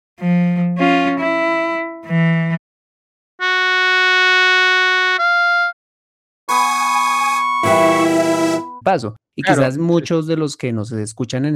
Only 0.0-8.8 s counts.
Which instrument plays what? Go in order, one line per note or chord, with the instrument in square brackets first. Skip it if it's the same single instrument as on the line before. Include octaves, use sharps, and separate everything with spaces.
[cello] F3
C#4 F4
E4
E3
[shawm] F#4
F5
[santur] B3 B4 [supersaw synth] G#5 D#6 [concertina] C#6
[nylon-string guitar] A#2 E3 G3 [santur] B3 [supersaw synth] E4 E5